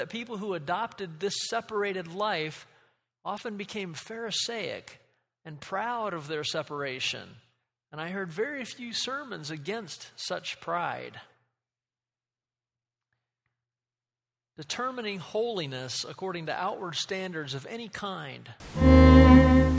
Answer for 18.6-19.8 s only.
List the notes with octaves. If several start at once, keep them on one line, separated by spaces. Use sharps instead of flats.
D#2 C4